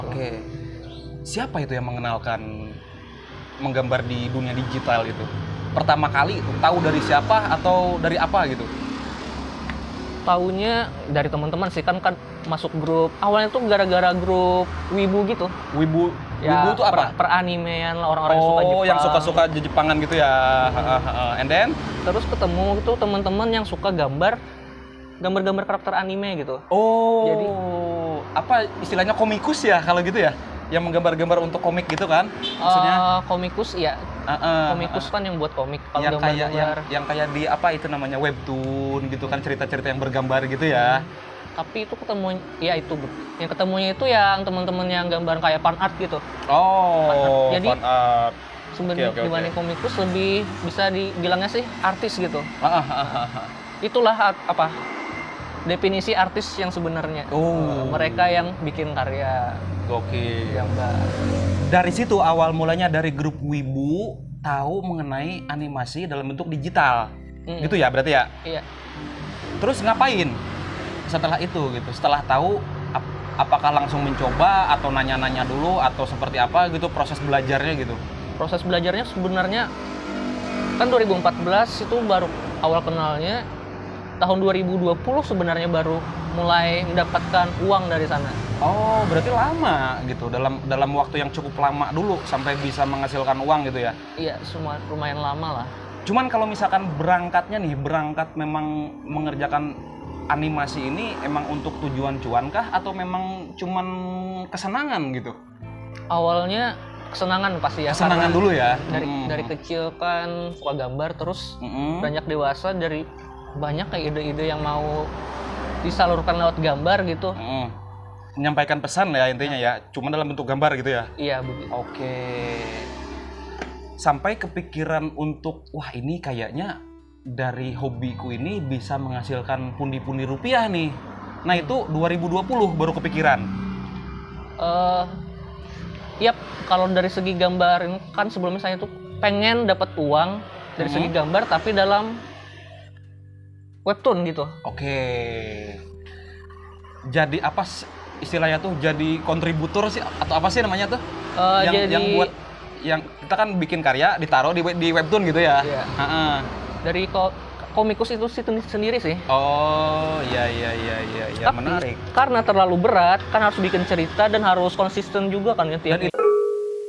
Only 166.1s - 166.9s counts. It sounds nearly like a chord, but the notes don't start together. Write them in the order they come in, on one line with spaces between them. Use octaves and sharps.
C5 A#4 G#4